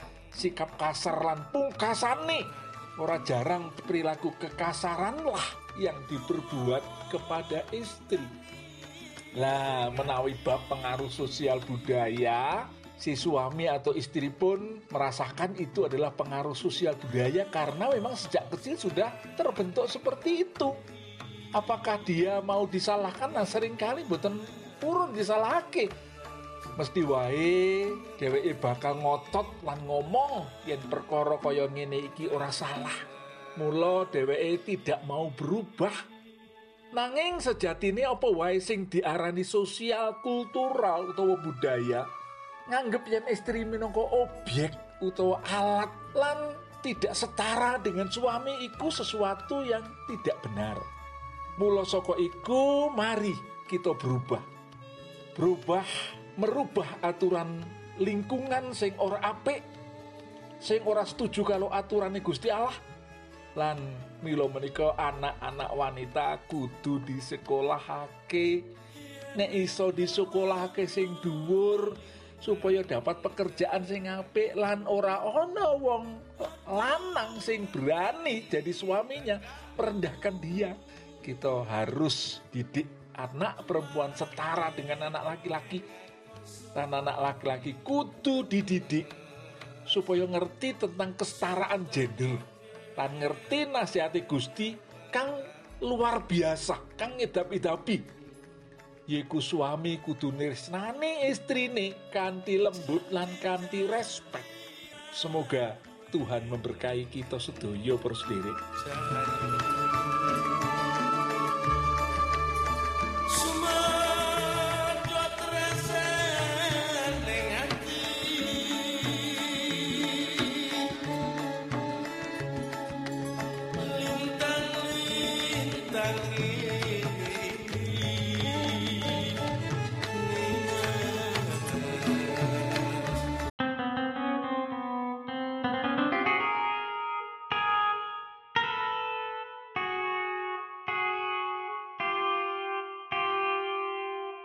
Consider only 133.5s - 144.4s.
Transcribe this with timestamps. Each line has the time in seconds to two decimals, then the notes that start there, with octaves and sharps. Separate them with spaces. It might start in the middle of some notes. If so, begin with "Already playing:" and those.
133.60 C4
133.79 B3
133.97 C4
134.16 B3 C#4
134.44 C4
134.72 B3
135.28 C4
135.64 B3
135.74 C4
135.84 B3 C#4
135.98 C4 D4
136.12 F4 G4
136.26 F#4 G#4
136.40 G#4 A#4
137.52 G#4 A#4
138.56 A#4
138.64 A4 B4
139.76 F#4 G#4
140.88 F#4 G#4
142.00 F4 G4
143.12 F4 G4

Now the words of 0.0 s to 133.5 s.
sikap kasar lan pungkasane. Ora jarang perilaku kekasaran lah yang diperbuat kepada istri. Lah, menawi bab pengaruh sosial budaya, si suami atau istri pun merasakan itu adalah pengaruh sosial budaya karena memang sejak kecil sudah terbentuk seperti itu. Apakah dia mau disalahkan? Nah sering kali buatan purun disalahake. Mesti wae dheweke bakal ngotot lan ngomong yen perkara kaya ngene iki ora salah. Mula dheweke tidak mau berubah Nanging sejatine apa wae sing diarani sosial kultural utawa budaya nganggep yen istri minangka objek utawa alat lan tidak setara dengan suami iku sesuatu yang tidak benar. Mula saka iku mari kita berubah. Berubah merubah aturan lingkungan sing ora apik sing ora setuju kalau aturan Gusti Allah lan milo menika anak-anak wanita kudu disekolahake nek iso disekolahake sing dhuwur supaya dapat pekerjaan sing apik lan ora ana wong lanang sing berani jadi suaminya merendahkan dia. Kita harus didik anak perempuan setara dengan anak laki-laki. Dan anak laki-laki kudu dididik supaya ngerti tentang kesetaraan gender. Dan ngerti nasihati Gusti kang luar biasa kang ngedap-idapi Yiku suami kudu istri istrine kanti lembut lan kanti respect. Semoga Tuhan memberkahi kita sedoyo persendiri.